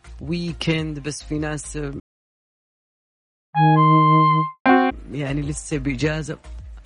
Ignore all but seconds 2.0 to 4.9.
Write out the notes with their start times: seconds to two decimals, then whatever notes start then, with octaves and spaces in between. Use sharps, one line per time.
3.55 D#3 G#5
3.76 C6
4.66 C4 F#4